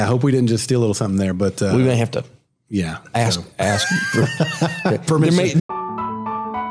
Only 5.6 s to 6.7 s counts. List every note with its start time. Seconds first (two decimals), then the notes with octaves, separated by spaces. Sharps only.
5.69 F#3 A5 D6
5.89 A2
5.98 B5 E6
6.08 A3
6.26 A3 A5 D6
6.45 A3
6.54 F#5 B5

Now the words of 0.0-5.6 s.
I hope we didn't just steal a little something there, but uh, We may have to yeah. ask So, ask for there Permission.